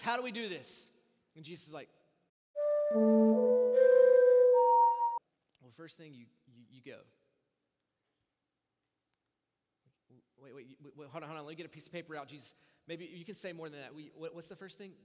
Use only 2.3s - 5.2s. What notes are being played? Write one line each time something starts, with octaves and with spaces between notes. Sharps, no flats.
D5
A3
B4
C5
A#5